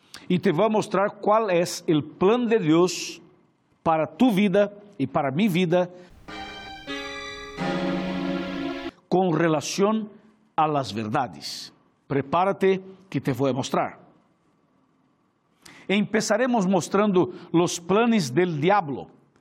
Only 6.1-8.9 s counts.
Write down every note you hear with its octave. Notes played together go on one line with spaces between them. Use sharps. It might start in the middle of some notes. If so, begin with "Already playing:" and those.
G2 G5
C#4 G#4 D6 B6
E2 D#3 F3 F#3 C#4 E4 F4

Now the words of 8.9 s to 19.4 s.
com relação a las verdades. Prepárate que te vou mostrar. Empezaremos mostrando los planes del diablo